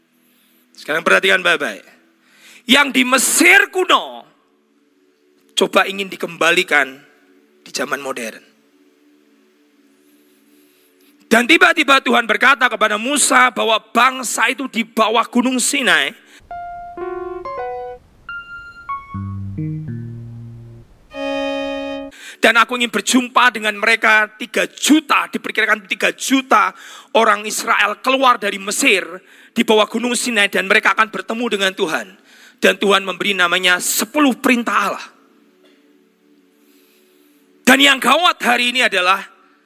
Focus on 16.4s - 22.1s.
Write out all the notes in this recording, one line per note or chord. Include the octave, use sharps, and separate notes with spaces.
F5
F4 F#4
C#5 C6
B4 F#5
F6
C#6
G2
D#3
A#2
C#4 D#5